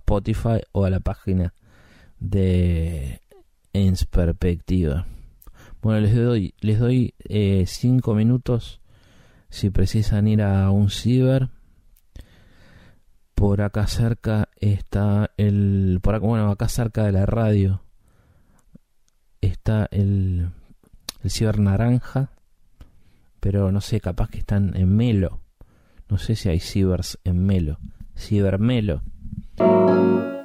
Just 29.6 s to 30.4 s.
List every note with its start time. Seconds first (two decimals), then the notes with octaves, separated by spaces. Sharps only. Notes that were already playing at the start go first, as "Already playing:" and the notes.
Already playing: G#2 F#3 A#3 E4
29.87 C#4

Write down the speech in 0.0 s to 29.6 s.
Spotify o a la página de Ens Perspectiva. Bueno, les doy, les doy eh, cinco minutos si precisan ir a un ciber. Por acá cerca está el, por acá, bueno, acá cerca de la radio está el, el ciber naranja, pero no sé, capaz que están en Melo. No sé si hay cibers en Melo. Cibermelo.